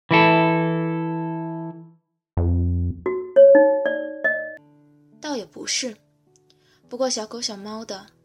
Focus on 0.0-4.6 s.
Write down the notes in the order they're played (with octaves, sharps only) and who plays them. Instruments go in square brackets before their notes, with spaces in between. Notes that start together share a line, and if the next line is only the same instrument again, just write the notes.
[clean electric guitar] E3 E4 A4
[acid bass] F2
[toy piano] F#4
C#5
D#4
D5
D#5